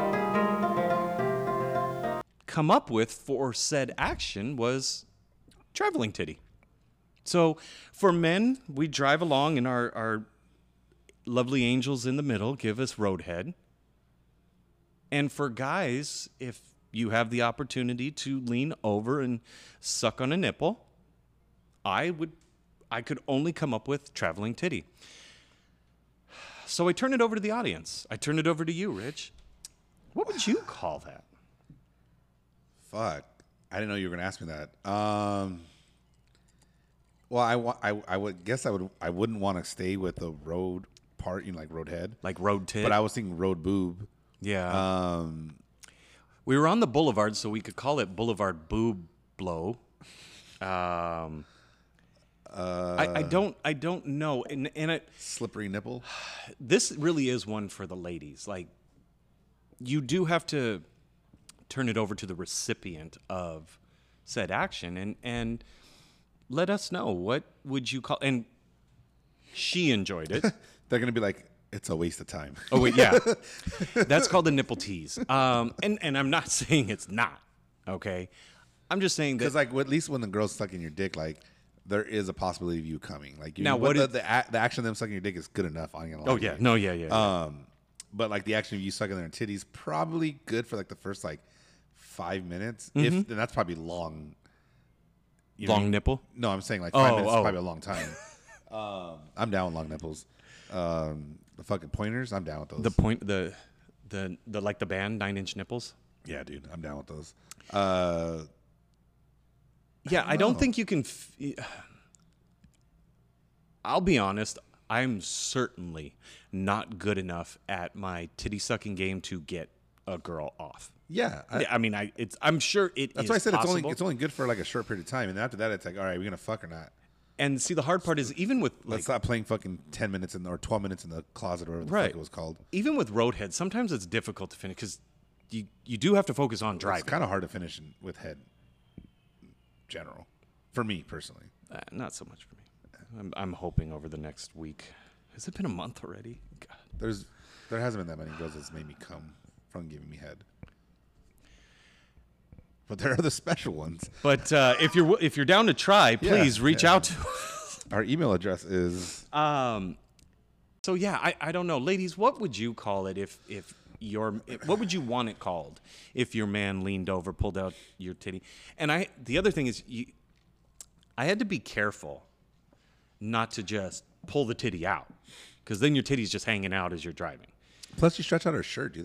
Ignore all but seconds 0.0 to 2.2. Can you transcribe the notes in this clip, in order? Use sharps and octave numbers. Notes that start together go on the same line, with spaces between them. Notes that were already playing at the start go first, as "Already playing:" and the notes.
Already playing: D#3 G3 D#4 F4
G#4
G#3 A#4
F4
F3
F4
C3 G4
F4
C3
F4
A#3 D#4